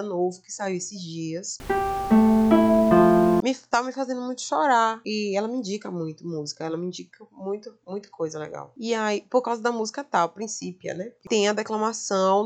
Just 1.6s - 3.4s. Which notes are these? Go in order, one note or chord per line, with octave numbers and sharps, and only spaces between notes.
G4
A3
E4
F3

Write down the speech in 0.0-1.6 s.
novo que saiu esses dias